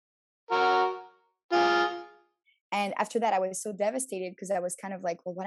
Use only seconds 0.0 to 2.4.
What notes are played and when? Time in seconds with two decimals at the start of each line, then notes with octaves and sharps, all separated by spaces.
0.51 F#4 A#4
1.52 F4 G#4